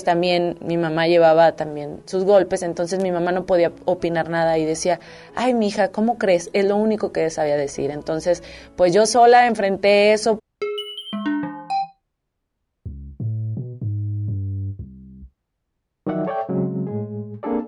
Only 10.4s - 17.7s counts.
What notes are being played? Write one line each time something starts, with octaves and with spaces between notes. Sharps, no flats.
G#4
F#7
G7
G#3
D4
E3
G5
C#2
A2
B2
G#2
G2
C2
D#3 F3 F#3 D5 E5 F#5
A4 C#5 D5 E5 G5
C#3 F#3 G#3 C4
A2 G#3 G#4
A#3 C4 D4 G#4 A4 D5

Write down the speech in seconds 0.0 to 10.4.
también mi mamá llevaba también sus golpes, entonces mi mamá no podía opinar nada y decía, ay, mi hija, ¿cómo crees? Es lo único que sabía decir, entonces pues yo sola enfrenté eso,